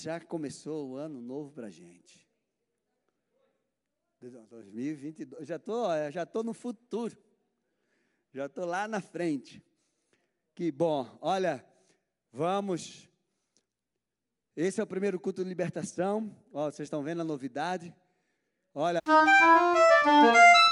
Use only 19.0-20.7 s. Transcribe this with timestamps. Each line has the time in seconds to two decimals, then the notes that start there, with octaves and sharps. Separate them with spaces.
19.08 D#4
19.27 G5
19.41 E4
19.55 F4
19.74 E5
19.90 D5
20.05 D4
20.22 A#3
20.34 F5
20.54 E6